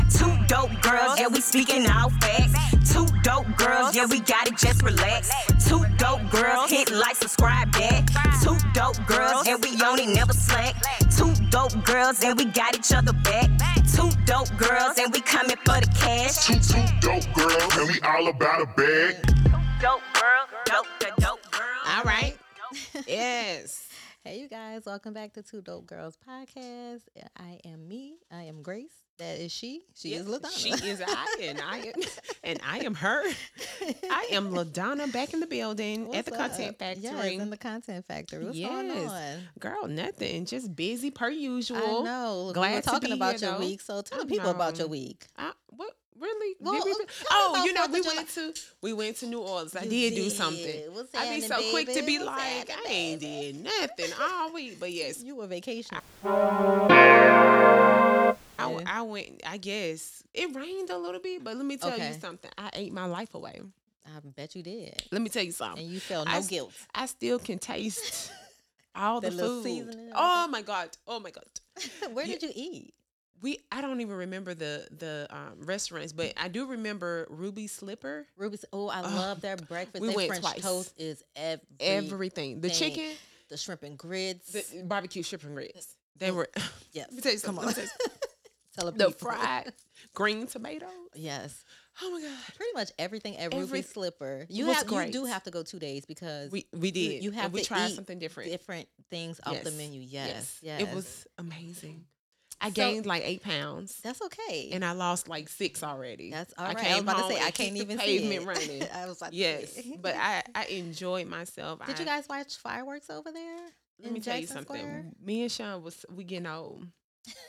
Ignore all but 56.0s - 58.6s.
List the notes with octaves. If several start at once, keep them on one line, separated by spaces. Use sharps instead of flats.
G3 G#3
C3 G#3 A#3 F4 C5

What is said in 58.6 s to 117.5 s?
I, I went. I guess it rained a little bit, but let me tell Okay. you something. I ate my life away. I bet you did. Let me tell you something. And you felt no I guilt. I still can taste all The the, food. seasoning Oh my god! Oh my god! Where did you eat? We I don't even remember the the um, restaurants, but I do remember Ruby Slipper. Ruby's. Oh, I love their breakfast. we their went French twice. toast is every, Everything. The chicken, the shrimp and grits. the barbecue shrimp and grits. They were. yes. Let me tell you Come something. on. Tell you the the fried green tomatoes. Yes. Oh my god. Pretty much everything at Ruby Every- Slipper. You have great. you do have to go two days because We we did. you have and we to tried something different. different things off the Yes. menu. Yes. Yes. It was amazing. I So- gained like eight pounds. That's okay. and I lost like six already. That's all right. I. I was about to say I can't even see pavement it. running. I was like, yes, but I I enjoyed myself. Did I, you guys watch fireworks over there? let me tell you something. Square? Me and Sean was we getting old,